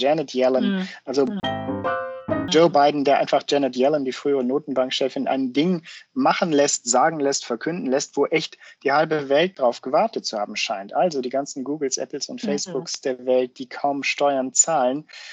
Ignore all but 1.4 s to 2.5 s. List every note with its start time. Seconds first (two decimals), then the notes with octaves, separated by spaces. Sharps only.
1.43 G#1 E5 G5 A#6 G7
1.68 G2 C4
1.84 C5 F5 D6 E6 F#6
2.28 A1 F#2 D#4 D#5 A#6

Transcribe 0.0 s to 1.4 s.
Janet Yellen, mhm. also mhm.